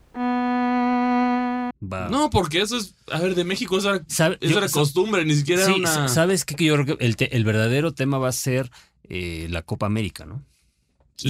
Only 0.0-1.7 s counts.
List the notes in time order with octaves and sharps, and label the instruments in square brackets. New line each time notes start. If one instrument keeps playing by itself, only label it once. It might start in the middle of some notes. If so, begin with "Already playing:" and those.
[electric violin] B3